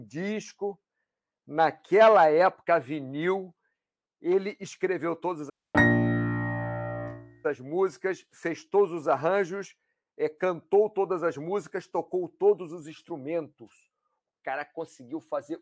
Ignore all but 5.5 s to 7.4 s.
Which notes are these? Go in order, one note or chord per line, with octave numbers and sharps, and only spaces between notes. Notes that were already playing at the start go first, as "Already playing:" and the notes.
A#1 A#6